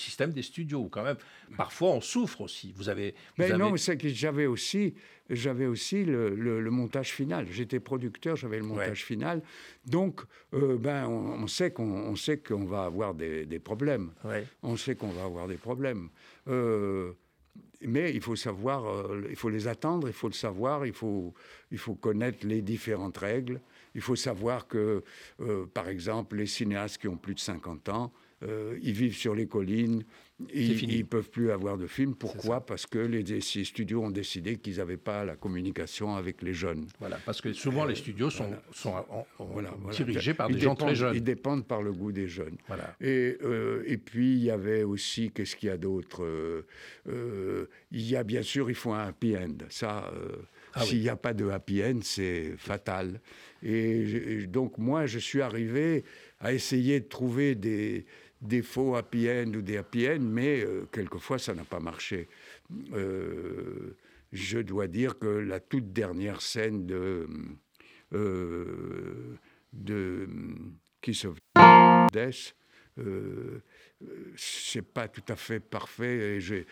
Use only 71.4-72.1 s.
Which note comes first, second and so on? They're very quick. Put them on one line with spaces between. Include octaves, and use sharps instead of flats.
F4 F3 A#3